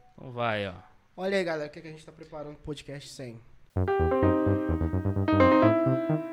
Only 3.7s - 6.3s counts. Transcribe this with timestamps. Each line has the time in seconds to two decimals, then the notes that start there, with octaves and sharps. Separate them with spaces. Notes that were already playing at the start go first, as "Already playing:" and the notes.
3.76 F#2
3.88 G4
3.99 E2
4.11 C4
4.22 F#2 D#4
4.46 G2
4.69 E2
4.81 E2
4.93 F#2
5.05 G2
5.16 G2
5.28 G2 D#4
5.40 F#2 C4
5.52 D#4
5.62 A2 E4
5.86 C3
6.09 D#3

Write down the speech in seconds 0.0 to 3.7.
Então vai, ó. Olha aí, galera, o que, que a gente tá preparando pro podcast 100.